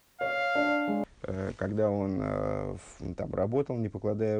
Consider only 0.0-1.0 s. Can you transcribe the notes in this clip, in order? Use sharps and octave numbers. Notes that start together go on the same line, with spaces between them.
C#5 F5
D4
G#3